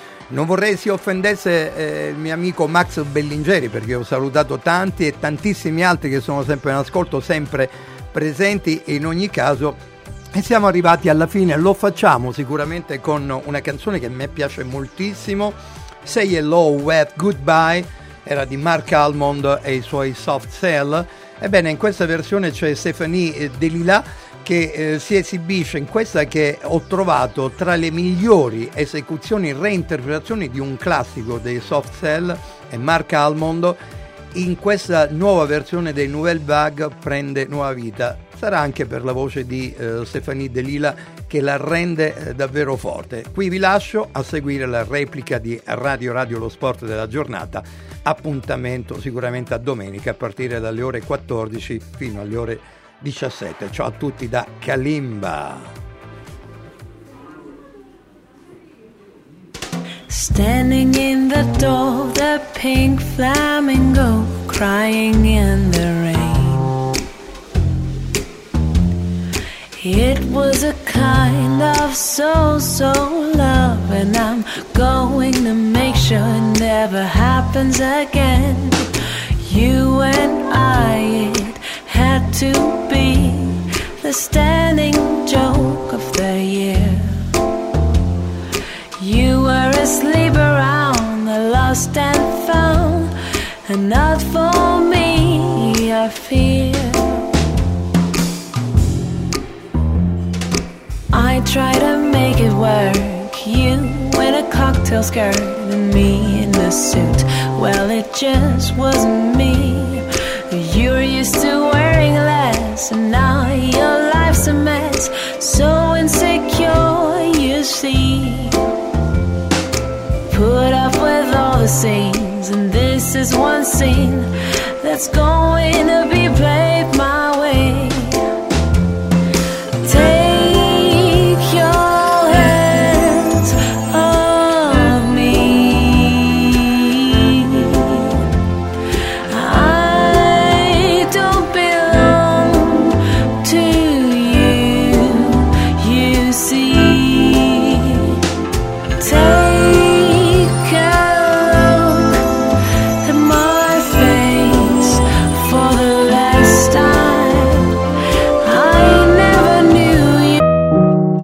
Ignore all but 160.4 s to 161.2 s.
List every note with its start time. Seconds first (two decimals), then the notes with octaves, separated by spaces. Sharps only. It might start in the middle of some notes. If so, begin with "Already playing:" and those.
Already playing: E2 D#5 D#6
160.71 D#3 F#3